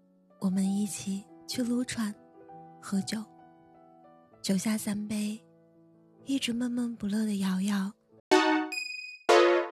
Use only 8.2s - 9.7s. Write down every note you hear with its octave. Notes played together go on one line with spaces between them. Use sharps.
D#4 F#4 F#5 A5
D#7
F4 A4 B4 C#5 D#5